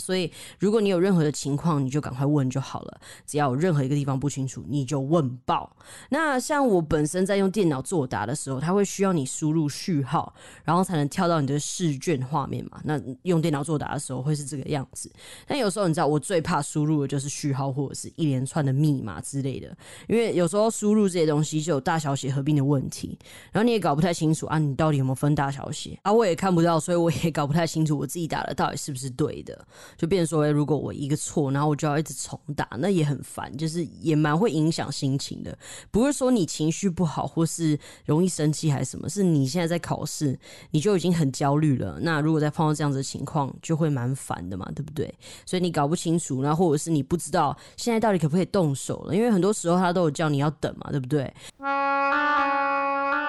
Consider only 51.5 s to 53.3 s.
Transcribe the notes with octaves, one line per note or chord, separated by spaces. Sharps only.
C#4
D4
C#4
D4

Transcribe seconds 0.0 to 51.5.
所以，如果你有任何的情况，你就赶快问就好了。只要有任何一个地方不清楚，你就问报。那像我本身在用电脑作答的时候，它会需要你输入序号，然后才能跳到你的试卷画面嘛。那用电脑作答的时候会是这个样子。但有时候你知道，我最怕输入的就是序号或者是一连串的密码之类的，因为有时候输入这些东西就有大小写合并的问题，然后你也搞不太清楚啊，你到底有没有分大小写啊？我也看不到，所以我也搞不太清楚我自己打的到底是不是对的，就变成说，如果我一个错，然后我就要一直重打，那也很烦，就是也蛮会影响心情的。不是说你情绪不好或是容易生气还是什么，是你现在在考试，你就已经很焦虑了。那如果再碰到这样子的情况，就会蛮烦的嘛，对不对？所以你搞不清楚，然后或者是你不知道现在到底可不可以动手了，因为很多时候他都有叫你要等嘛，对不对？